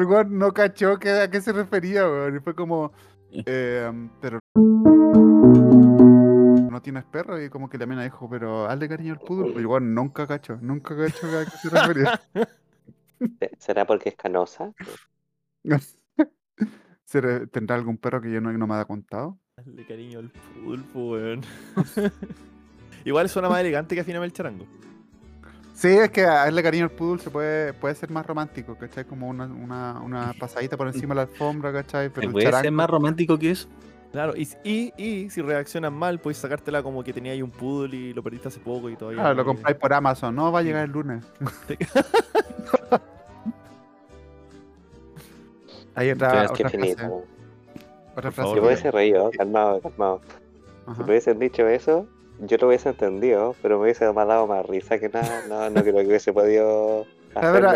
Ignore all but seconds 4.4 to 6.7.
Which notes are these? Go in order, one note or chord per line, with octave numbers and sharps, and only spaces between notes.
A3
D#4
A3
B2
B2
B2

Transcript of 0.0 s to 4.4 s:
weón no cachó que, a qué se refería, weón. Y fue como, eh, pero